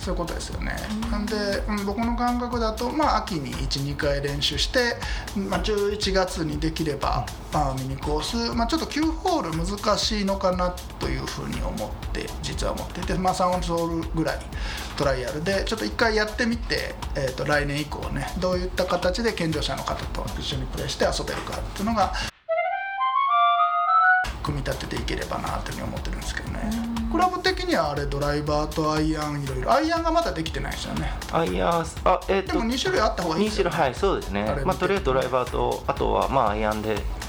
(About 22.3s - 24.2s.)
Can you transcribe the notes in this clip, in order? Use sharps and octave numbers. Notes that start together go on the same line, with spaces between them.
E5
F5
F#5
G5
C6
C#6
F5 D6
D#6
F#5 E6
F#6